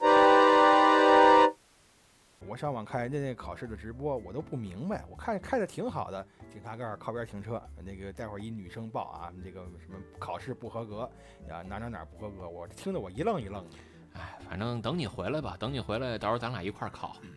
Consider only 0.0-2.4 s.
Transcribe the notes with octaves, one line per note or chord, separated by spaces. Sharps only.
D#4 G4 B4 C5 D5 A#5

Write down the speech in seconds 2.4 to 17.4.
我上网看人家那考试的直播，我都不明白。我看开的挺好的，警察盖靠边停车，那个待会儿一女生报啊，这个什么考试不合格啊，哪哪哪不合格，我听得我一愣一愣的。哎，反正等你回来吧，等你回来，到时候咱俩一块儿考。